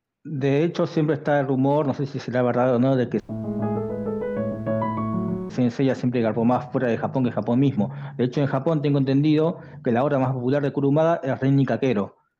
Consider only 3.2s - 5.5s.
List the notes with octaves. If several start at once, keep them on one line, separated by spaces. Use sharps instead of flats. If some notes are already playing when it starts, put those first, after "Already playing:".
A2
G#3
A2 G#4
A2 A4
G#3 B4
G#3 A4
G#3 B4
A2 C#5
A2
A2 C#5
A2 B5
A2 C#6
F#3
F#3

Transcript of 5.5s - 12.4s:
Senseiya siempre garpó más fuera de Japón que Japón mismo. De hecho, en Japón tengo entendido que la obra más popular de Kurumada es Renny Kakero.